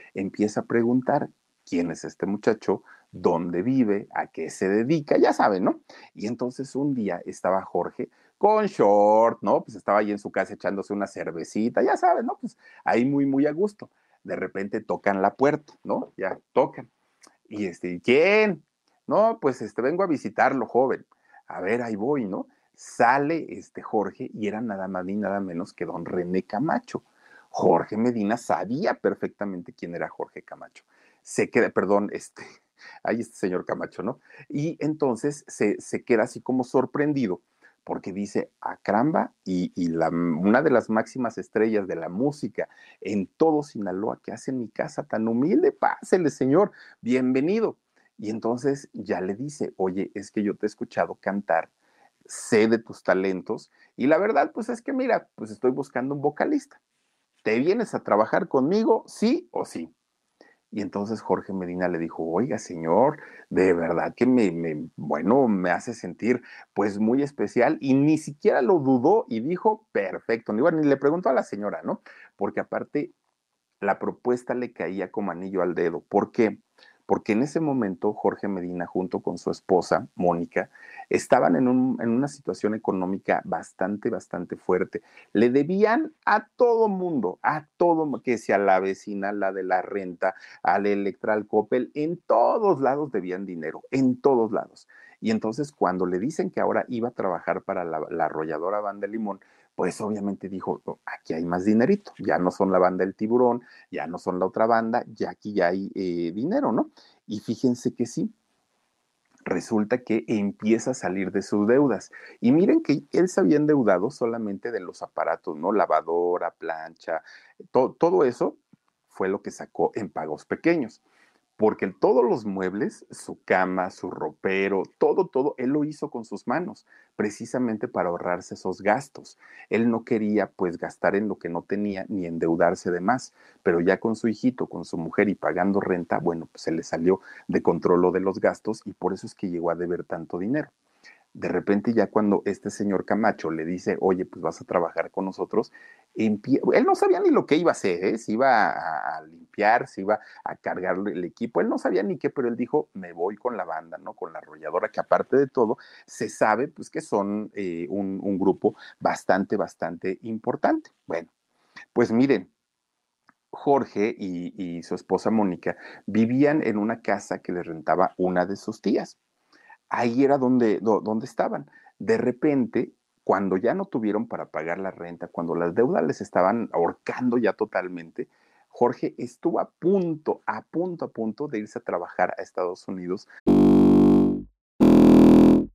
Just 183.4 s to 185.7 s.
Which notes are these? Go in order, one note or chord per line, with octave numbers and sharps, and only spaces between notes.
G1
E1